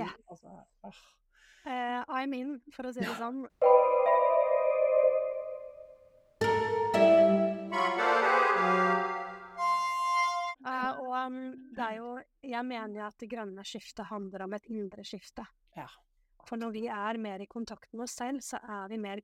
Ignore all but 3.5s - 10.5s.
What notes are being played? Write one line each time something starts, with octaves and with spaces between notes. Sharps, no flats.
B4 C5 D5 D#5 G5 B5
E5 B5
A4 A#4
G3 E4 E5
F#3 F4 B5 C#6
A#3 A4 C5 D5 F5 F#5
G4 G#4 B4 C5
F#3 G4 F5
F5 C6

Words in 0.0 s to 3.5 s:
Yeah. Altså, uh, I'm in, for å si det sånn.